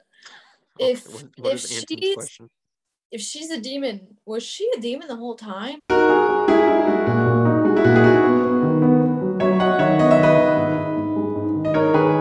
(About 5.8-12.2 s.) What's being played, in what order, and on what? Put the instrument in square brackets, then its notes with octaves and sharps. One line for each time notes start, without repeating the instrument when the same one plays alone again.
[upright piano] D#4 [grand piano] F#4 A#4
[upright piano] G#4
G#4
[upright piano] G#3 [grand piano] E4 G#4
[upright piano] D#4 [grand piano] E4
[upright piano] G#3 [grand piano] F#4
[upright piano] A#2 [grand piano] F#4
[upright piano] A#2
D#4
[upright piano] G#3 [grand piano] F#4
[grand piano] E4
[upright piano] A#2 [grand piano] F#4
[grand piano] G#4
[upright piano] D#4 [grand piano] F#4
[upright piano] B3
B3
D#3
B3
B3
F#3
[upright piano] F#3 [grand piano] C#5 E5
[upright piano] F#3 [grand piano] D#5 F#5
[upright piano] D#3 [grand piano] C#5 E5
[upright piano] B3 [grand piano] D#5
[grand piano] E5
[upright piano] D#3 [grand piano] B4 D#5
[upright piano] D#3
G#2
G#2
G#2
G#3
G#2
D#3
[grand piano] D#5
[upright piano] G#2 [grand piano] A#4 C#5
[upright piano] D#3 [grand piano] G#4 B4